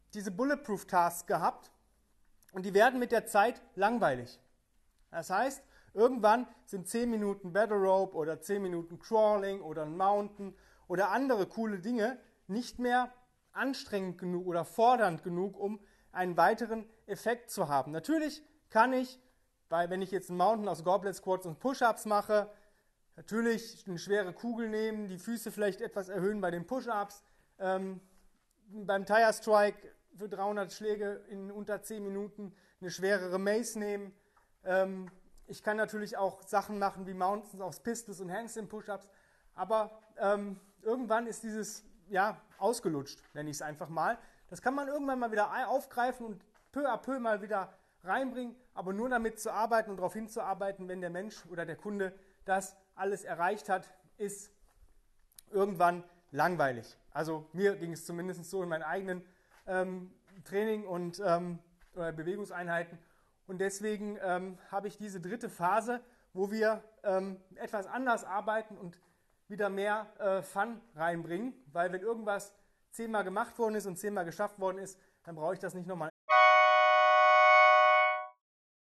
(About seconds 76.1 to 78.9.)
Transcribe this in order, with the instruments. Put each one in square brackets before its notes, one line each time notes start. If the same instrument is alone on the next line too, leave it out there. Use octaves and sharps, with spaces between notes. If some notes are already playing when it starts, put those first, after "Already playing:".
[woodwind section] D#5 F#5 B5 C#6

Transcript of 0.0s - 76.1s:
diese Bulletproof Tasks gehabt und die werden mit der Zeit langweilig. Das heißt, irgendwann sind 10 Minuten Battle Rope oder 10 Minuten Crawling oder ein Mountain oder andere coole Dinge nicht mehr anstrengend genug oder fordernd genug, um einen weiteren Effekt zu haben. Natürlich kann ich, weil wenn ich jetzt einen Mountain aus Goblet Squats und Push-Ups mache, natürlich eine schwere Kugel nehmen, die Füße vielleicht etwas erhöhen bei den Push-Ups, ähm, beim Tire Strike für 300 Schläge in unter 10 Minuten eine schwerere Mace nehmen. Ähm, ich kann natürlich auch Sachen machen wie Mountains aus Pistols und Handstand Push-Ups, aber ähm, irgendwann ist dieses ja ausgelutscht, nenne ich es einfach mal. Das kann man irgendwann mal wieder aufgreifen und peu à peu mal wieder reinbringen, aber nur damit zu arbeiten und darauf hinzuarbeiten, wenn der Mensch oder der Kunde das alles erreicht hat, ist irgendwann langweilig. Also mir ging es zumindest so in meinen eigenen ähm, Training und ähm, oder Bewegungseinheiten. Und deswegen ähm, habe ich diese dritte Phase, wo wir ähm, etwas anders arbeiten und wieder mehr äh, Fun reinbringen, weil wenn irgendwas zehnmal gemacht worden ist und zehnmal geschafft worden ist, dann brauche ich das nicht nochmal